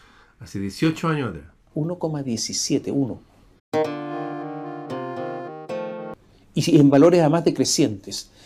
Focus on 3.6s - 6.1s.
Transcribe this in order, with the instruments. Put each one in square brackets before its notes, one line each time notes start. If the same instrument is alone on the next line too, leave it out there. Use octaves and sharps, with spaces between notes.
[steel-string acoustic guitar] D#3
[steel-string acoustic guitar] D3 [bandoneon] F4
[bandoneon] D#3
D#3
F4
[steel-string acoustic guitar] C3 [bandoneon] F4
[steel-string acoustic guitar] C3 [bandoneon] D#3
[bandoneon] D#3
[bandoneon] D#3 [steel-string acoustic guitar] F3 A3
[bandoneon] D#3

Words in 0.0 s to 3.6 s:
Hace 18 años atrás. 1,17, 1.